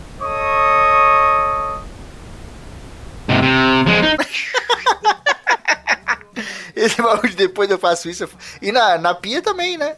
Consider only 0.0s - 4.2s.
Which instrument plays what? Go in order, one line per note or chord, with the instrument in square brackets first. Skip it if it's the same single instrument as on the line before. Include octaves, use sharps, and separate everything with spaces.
[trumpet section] A4 C#5 D#5 C#6 D#6
[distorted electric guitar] G#2 C3
C3
F3 G#3
D#4